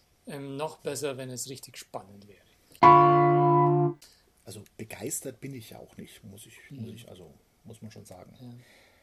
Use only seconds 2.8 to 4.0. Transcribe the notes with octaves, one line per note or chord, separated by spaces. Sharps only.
D3 F4 B5 C#6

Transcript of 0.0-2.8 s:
Ähm, noch besser, wenn es richtig spannend wäre.